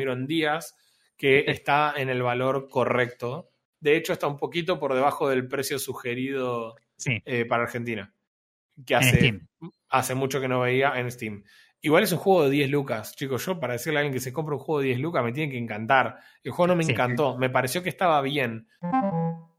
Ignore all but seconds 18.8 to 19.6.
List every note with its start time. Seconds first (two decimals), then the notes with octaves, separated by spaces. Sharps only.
18.83 F3
18.93 C4
19.02 G3
19.11 E3